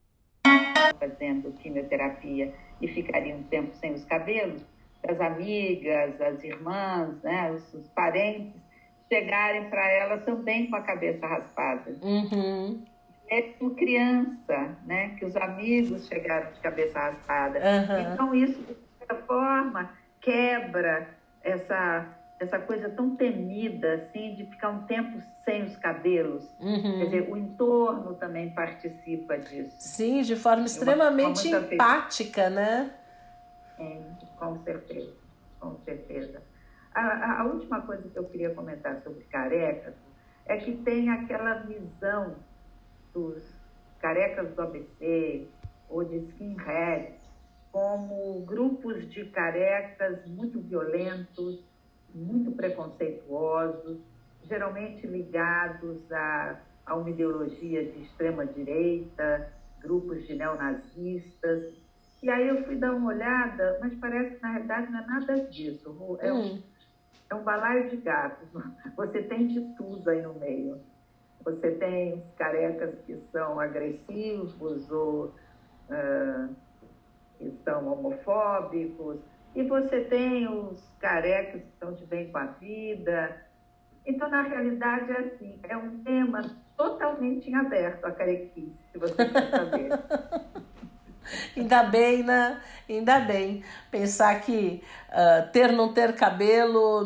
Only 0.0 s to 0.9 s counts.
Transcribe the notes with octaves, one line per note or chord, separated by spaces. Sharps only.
C#4
D#4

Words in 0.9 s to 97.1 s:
fazendo quimioterapia e ficaria um tempo sem os cabelos, as amigas, as irmãs, né, os, os parentes, chegarem para ela também com a cabeça raspada. Uhum. É como criança, né? Que os amigos chegaram de cabeça raspada. Uhum. Então, isso, de certa forma, quebra essa, essa coisa tão temida, assim, de ficar um tempo sem os cabelos. Uhum. Quer dizer, o entorno também participa disso. Sim, de forma extremamente empática, né? É, com certeza, com certeza. A, a, última coisa que eu queria comentar sobre carecas é que tem aquela visão dos carecas do ABC ou de skinhead como grupos de carecas muito violentos, muito preconceituosos, geralmente ligados a, a uma ideologia de extrema-direita, grupos de neonazistas. E aí eu fui dar uma olhada, mas parece que na realidade não é nada disso. É um, Hum. É um balaio de gatos. Você tem de tudo aí no meio. Você tem os carecas que são agressivos ou ah, que são homofóbicos, e você tem os carecas que estão de bem com a vida. Então, na realidade, é assim, é um tema totalmente em aberto a carequice, se você quer saber. Ainda bem, né? Ainda bem. Pensar que ah, ter não ter cabelo